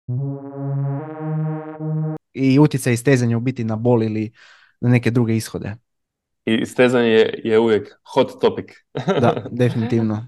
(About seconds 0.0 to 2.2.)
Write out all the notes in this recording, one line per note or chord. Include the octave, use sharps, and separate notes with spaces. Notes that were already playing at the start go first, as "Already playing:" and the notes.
B2
C#3
D#3
D#3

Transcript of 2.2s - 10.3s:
i utjecaj istezanja u biti na bol ili na neke druge ishode. I istezanje je, je uvijek hot topic. da, definitivno.